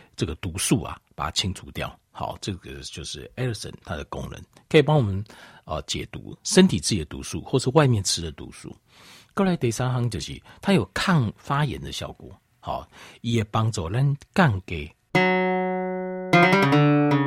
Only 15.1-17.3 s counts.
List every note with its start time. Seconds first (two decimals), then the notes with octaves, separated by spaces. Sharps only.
15.15 F#3
16.33 F3
16.43 F#3
16.52 G3
16.62 C#3
16.72 D3
17.11 C#3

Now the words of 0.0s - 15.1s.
这个毒素啊，把它清除掉。好，这个就是 Allicin 它的功能，可以帮我们 呃解毒，身体自己的毒素，或是外面吃的毒素。过来第三行就是它有抗发炎的效果，好，也帮助人降给